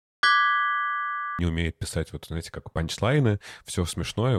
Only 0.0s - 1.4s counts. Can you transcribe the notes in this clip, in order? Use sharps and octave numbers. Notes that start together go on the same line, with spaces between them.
D6 F#6 G#6 B6 G7